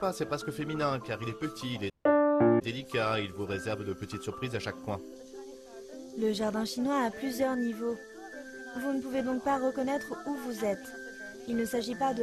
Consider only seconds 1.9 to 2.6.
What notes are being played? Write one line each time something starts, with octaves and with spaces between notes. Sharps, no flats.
D4
A#2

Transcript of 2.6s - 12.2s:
délicat, il vous réserve de petites surprises à chaque coin. Le jardin chinois a plusieurs niveaux. Vous ne pouvez donc pas reconnaître où vous êtes. Il ne s'agit pas de